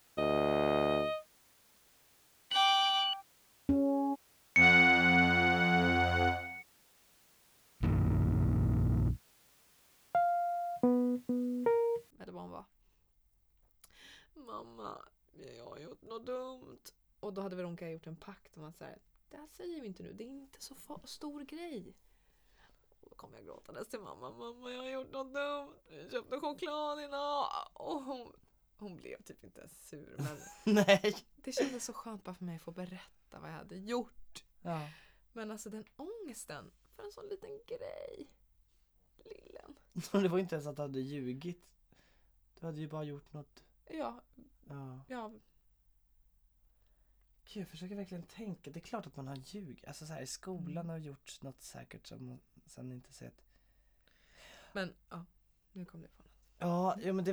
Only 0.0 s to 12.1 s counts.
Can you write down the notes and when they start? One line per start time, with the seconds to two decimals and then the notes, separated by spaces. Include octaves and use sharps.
0.18 D2 D#5
2.51 G5 D6 F#6
3.69 C#4
4.56 F2 F#5 C#7
7.82 A#1 F#2 A#2 D#3
10.15 F5
10.83 B3
11.29 B3
11.66 A#4